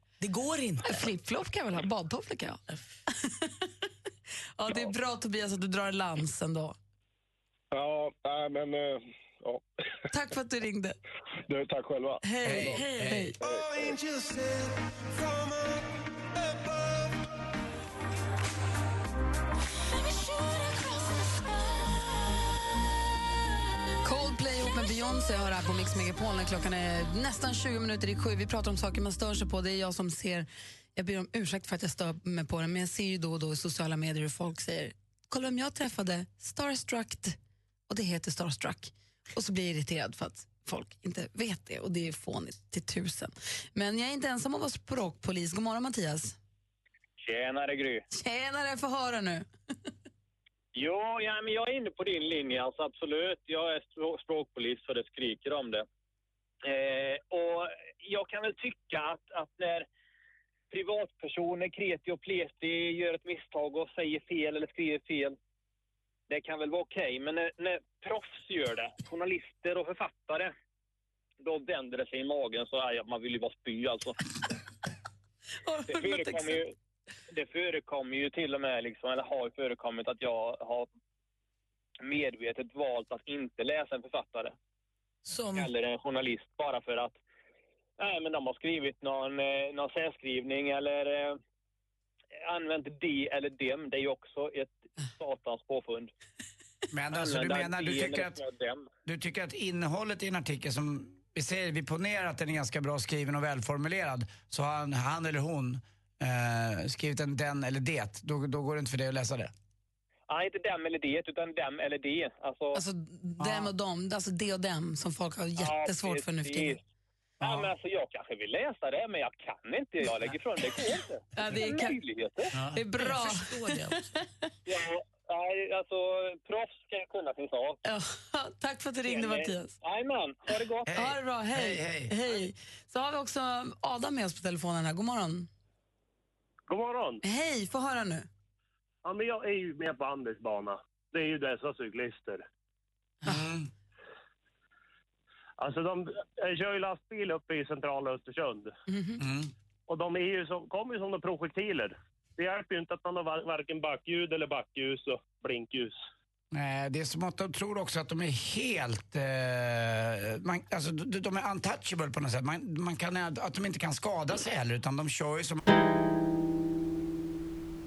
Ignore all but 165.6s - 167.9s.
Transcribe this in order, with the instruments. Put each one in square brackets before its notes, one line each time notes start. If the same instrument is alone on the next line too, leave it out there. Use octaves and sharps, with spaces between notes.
[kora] E3 G3 G#3 D#4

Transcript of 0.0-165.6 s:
Det går inte. Flipflop kan jag väl ha, badtofflor kan jag ha. ja, det är bra Tobias att du drar en lans ändå. Ja, nej men... eh, Ja. Tack för att du ringde. Du, tack själva. Hej. Hej. From above. Coldplay ihop med Beyoncé har här på Mix Megapol när klockan är nästan 20 minuter i sju. Vi pratar om saker man stör sig på. Det är jag som ser, jag ber om ursäkt för att jag stör mig på det, men jag ser ju då och då i sociala medier hur folk säger, kolla vem jag träffade, starstruck, och det heter starstruck. Och så blir jag irriterad för att folk inte vet det och det är fånigt till tusen. Men jag är inte ensam om att vara språkpolis. God morgon Mattias. Tjenare Gry. Tjenare, få höra nu. Jo, ja, men jag är inne på din linje. Alltså, absolut, jag är språkpolis så det skriker om det. Eh, och jag kan väl tycka att, att när privatpersoner, kreti och pleti, gör ett misstag och säger fel eller skriver fel, det kan väl vara okej. Men när, när proffs gör det, journalister och författare, då vänder det sig i magen så aj, man vill ju bara spy alltså. Det förekommer ju, det förekommer ju till och med, liksom, eller har förekommit att jag har medvetet valt att inte läsa en författare Som... eller en journalist bara för att nej, men de har skrivit någon, eh, någon särskrivning eller eh, använt de eller dem. Det är ju också ett satans påfund. Men alltså, du menar, du tycker att, du tycker att innehållet i en artikel som, vi säger, vi ponerar att den är ganska bra skriven och välformulerad, så har han, han eller hon eh, skrivit en den eller det, då, då går det inte för dig att läsa det. Nej, inte dem eller det, utan dem eller det. Alltså, Alltså dem och dem, alltså det och dem som folk har jättesvårt för nu för tiden. Ja, men alltså, jag kanske vill läsa det, men jag kan inte. Jag lägger ifrån det. går inte. Ja, det är möjligheter. Det är bra. Jag förstår det. Ja, nej, alltså, proffs ska ju kunna sin sak. Ja, tack för att du ringde Mattias. Jajamän, ha det gott. Ha det bra, hej. Hej, hej. Så har vi också Adam med oss på telefonen här. God morgon. God morgon. Hej, få höra nu. Ja, men jag är ju med på Anders bana. Det är ju dessa cyklister. Alltså de jag kör ju lastbil uppe i centrala Östersund. Och de är ju som, kommer ju som de projektiler. Det hjälper ju inte att man har var- varken backljud eller backljus och blinkljus. Nej, det är som att de tror också att de är helt... Eh, man, alltså, de, de är untouchable på något sätt. Man, man kan, att de inte kan skada sig heller, utan de kör ju som